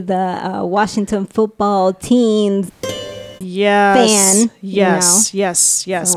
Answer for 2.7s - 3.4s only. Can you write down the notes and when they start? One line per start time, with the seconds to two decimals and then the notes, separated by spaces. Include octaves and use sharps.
2.83 C5
2.89 D5